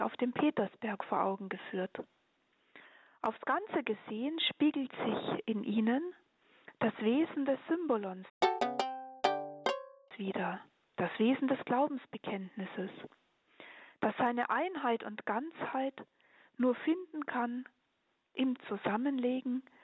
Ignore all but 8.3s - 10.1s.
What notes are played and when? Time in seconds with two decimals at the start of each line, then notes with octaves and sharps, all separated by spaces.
8.42 F#4 G4 A4
8.61 C#3 B3
8.79 C4
9.24 D3 G4
9.66 C5 C#5